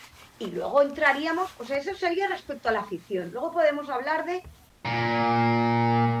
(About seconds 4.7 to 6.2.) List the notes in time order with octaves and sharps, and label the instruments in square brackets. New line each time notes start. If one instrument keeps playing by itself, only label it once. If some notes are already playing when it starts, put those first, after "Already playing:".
[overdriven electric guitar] A#2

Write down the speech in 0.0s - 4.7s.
y luego entraríamos, o sea, eso sería respecto a la afición. Luego podemos hablar de